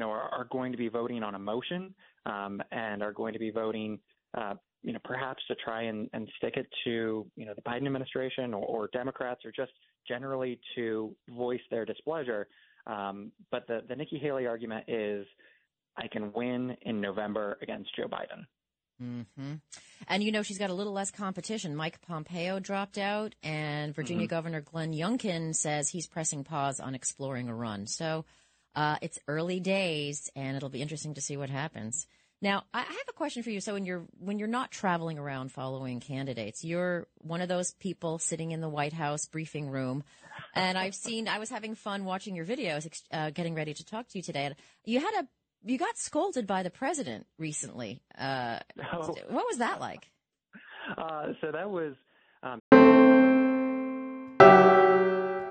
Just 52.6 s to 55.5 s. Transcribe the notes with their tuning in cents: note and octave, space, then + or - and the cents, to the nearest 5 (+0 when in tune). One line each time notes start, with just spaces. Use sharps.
A3 +15 C4 +0
F#3 +25 G4 +0 E5 +5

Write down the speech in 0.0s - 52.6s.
know, are, are, going to be voting on emotion um, and are going to be voting uh, you know, perhaps to try and, and stick it to, you know, the Biden administration or, or Democrats or just generally to voice their displeasure. Um, but the, the Nikki Haley argument is I can win in November against Joe Biden. Mm-hmm. And you know, she's got a little less competition. Mike Pompeo dropped out, and Virginia mm-hmm. Governor Glenn Youngkin says he's pressing pause on exploring a run. So uh, it's early days, and it'll be interesting to see what happens. Now, I have a question for you. So when you're when you're not traveling around following candidates, you're one of those people sitting in the White House briefing room. And I've seen I was having fun watching your videos uh, getting ready to talk to you today. You had a you got scolded by the president recently. Uh, Oh. What was that like? Uh, so that was, um,